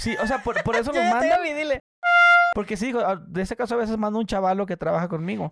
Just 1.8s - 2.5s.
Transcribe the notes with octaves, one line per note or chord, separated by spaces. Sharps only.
F5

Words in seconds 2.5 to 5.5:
Porque sí, ah, de ese caso a veces mando un chavalo que trabaja conmigo.